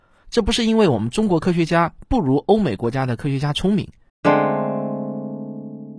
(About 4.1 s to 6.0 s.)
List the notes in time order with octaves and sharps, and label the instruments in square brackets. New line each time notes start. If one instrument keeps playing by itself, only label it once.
[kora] D3 G#3 A3 C4